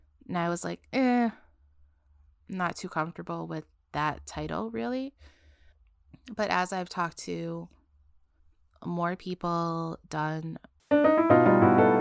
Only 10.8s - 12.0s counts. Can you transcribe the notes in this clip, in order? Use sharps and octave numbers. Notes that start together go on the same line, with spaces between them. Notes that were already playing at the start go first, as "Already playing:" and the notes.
D4
D#4
E4
B2 D#4 F4
G3 D#4 F4
B2 E4 F#4
B2 A4 B4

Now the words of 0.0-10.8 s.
And I was like, eh, not too comfortable with that title, really. But as I've talked to more people, done